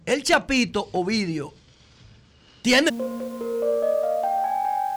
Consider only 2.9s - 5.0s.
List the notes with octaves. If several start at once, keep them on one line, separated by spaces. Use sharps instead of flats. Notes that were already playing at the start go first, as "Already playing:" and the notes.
Already playing: A#3
C5
C5
A#4
D5
D#5
F5
G5
G#5
G5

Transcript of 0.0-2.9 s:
El Chapito, Ovidio, tiene